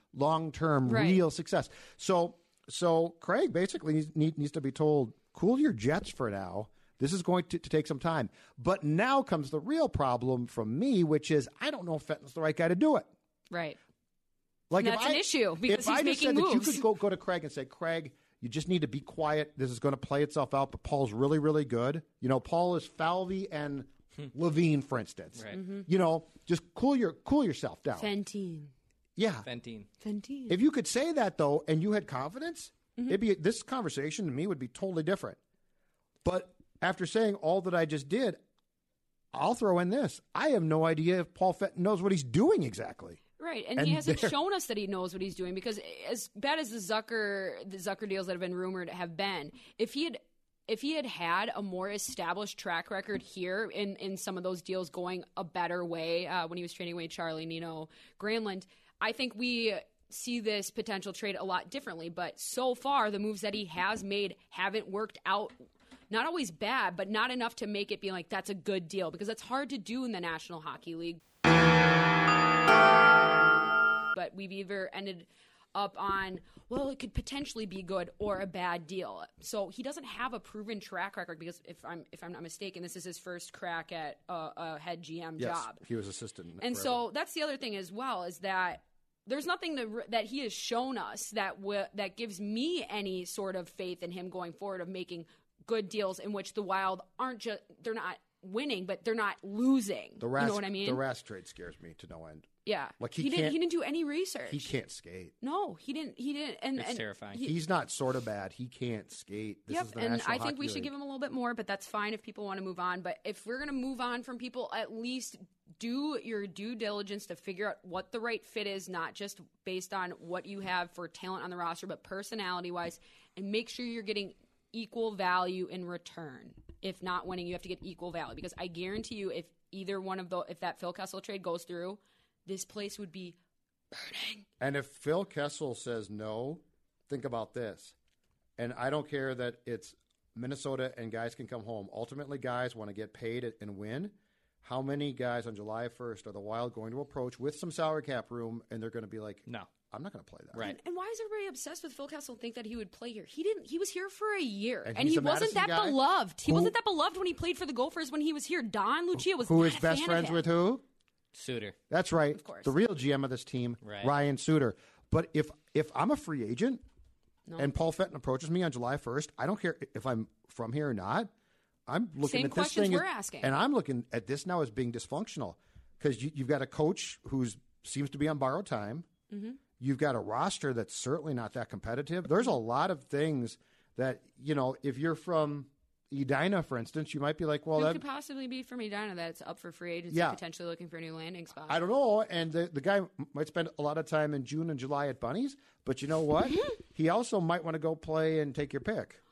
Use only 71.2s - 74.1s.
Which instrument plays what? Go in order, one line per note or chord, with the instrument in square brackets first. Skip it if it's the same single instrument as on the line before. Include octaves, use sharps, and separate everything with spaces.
[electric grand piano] D#2 E3
[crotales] D#6
[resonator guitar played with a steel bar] A3 G4 [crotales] F6